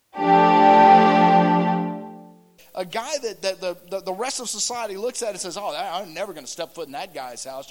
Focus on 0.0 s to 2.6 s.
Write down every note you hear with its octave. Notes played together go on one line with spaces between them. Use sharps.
F3 A3 D4 G4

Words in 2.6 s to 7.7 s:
a guy that, that the, the, the, rest of society looks at and says, Oh, I'm never going to step foot in that guy's house.